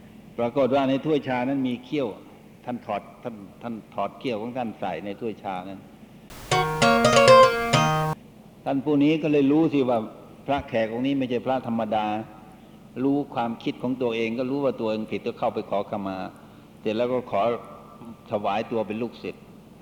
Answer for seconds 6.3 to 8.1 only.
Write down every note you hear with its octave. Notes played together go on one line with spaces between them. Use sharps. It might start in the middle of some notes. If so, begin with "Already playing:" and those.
D#3 F#4
A#3 C#5
D#5
A#3 C#5
C5
A#3
D#3 D#5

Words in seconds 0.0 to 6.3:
ปรากฏว่าในถ้วยชานั้นมีเขี้ยวท่านถอดท่านท่านถอดเขี้ยวของท่านใส่ในถ้วยชานั้น